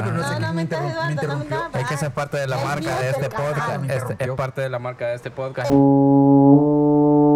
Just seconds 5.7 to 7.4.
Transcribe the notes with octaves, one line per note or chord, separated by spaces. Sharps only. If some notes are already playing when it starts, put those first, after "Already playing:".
Already playing: C#3
D3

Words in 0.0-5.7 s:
no sé No, no, me Es que esa es parte de la marca de este podcast. Este, es parte de la marca de este podcast.